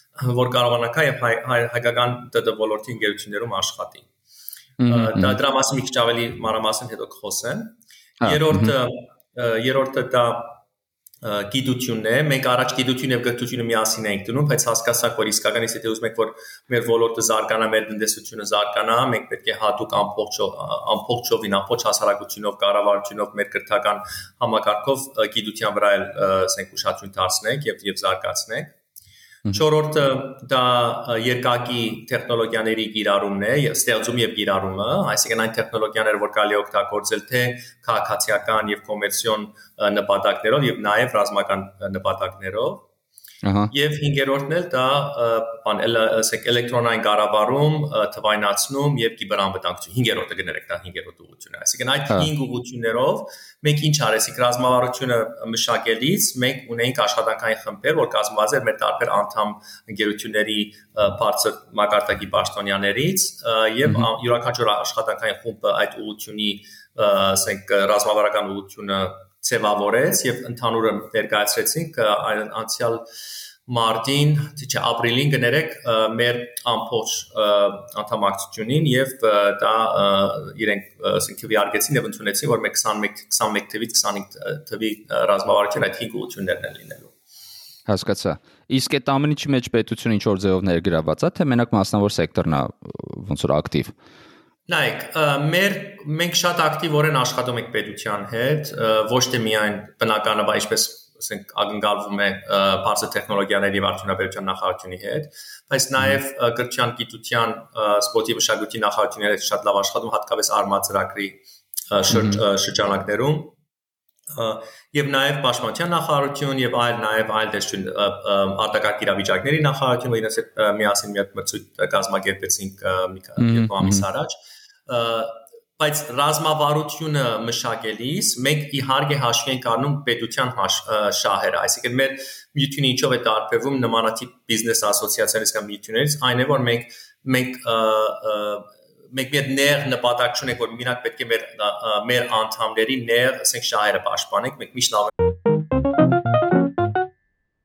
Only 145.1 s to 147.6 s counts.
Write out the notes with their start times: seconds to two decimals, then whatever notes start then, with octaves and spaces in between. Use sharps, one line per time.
145.19 F2 A#4
145.46 D#3 G#3 A#4
145.72 C#2 C4 C5
145.85 C#4 C#5
145.93 F5
145.98 C3 F3 C4 D#4 D#5
146.12 F4 F5
146.25 A#2 F5
146.34 D#5
146.42 F4 F5
146.51 F3 A#3 C#4 F#4 F#5
146.78 G#2 F4 F5
146.95 F#4 F#5